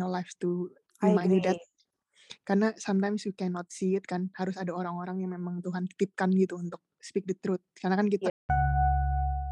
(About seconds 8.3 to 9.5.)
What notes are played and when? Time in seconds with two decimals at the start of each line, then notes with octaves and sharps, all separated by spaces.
8.49 C#2 F#5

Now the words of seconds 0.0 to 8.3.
your life to remind you that karena sometimes you cannot see it kan harus ada orang-orang yang memang Tuhan titipkan gitu untuk speak the truth karena kan kita